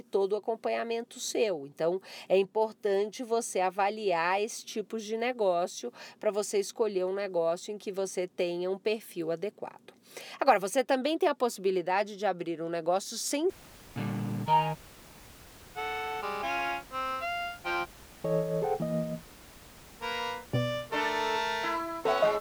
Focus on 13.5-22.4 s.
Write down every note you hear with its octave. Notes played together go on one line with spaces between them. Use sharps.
A#2 D3 G3
D#3 A#4 D#5 G#5 A#5
A4 F#5
G3 G#3
C#4 F4 G#5
C4
F5
F3 F4 G5
E3 A4 C#5 D#5
G#4 A4 C5 F#5 G5
E3 A#3 D#5
A#3 B4
B2 B3 D5
A3 D4 A4 A#4 A5
E4
B3 C#4 F#4 A4 C#5 E5
A2 G#3 D#5 F#5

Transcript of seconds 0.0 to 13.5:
todo o acompanhamento seu. Então é importante importante você avaliar esse tipo de negócio para você escolher um negócio em que você tenha um perfil adequado. Agora, você também tem a possibilidade de abrir um negócio sem